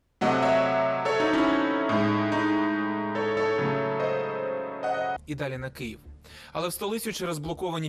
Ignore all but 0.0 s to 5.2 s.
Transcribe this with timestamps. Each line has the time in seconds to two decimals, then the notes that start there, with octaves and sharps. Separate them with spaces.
0.21 C3 F#3 A3 D#5 F#5
0.43 C#5 E5
1.05 A4 C#5
1.20 D#4 F#4
1.33 C#4 E4
1.89 A2 G#3 D#4
2.32 D#4
3.15 A4 C#5
3.37 A4 C#5
3.58 C#3 F#3 A3
4.00 C5 D#5
4.83 D#5 F#5
4.94 D#5